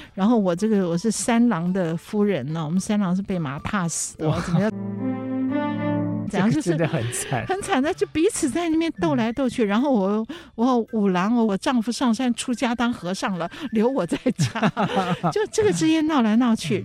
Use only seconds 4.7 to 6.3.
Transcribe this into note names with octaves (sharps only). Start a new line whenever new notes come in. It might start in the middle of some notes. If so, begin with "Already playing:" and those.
Already playing: A2 G3
C4
A2 F3 D4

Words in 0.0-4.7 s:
然后我这个我是三郎的夫人呢、啊，我们三郎是被马踏死的，怎么样？